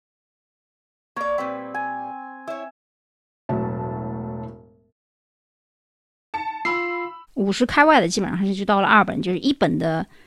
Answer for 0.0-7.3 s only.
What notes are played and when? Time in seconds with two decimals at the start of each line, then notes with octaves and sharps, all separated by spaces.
1.16 A#3 C#5 D5
1.38 A#2 G3 C4 B4
1.74 G#5
2.47 E4 C#5 E5
3.49 E1 A2 F#3 E5 A5
6.34 A5 C#7
6.65 F4 B5 E6 C7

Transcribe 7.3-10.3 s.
五十开外的基本上是就到了二本，就是一本的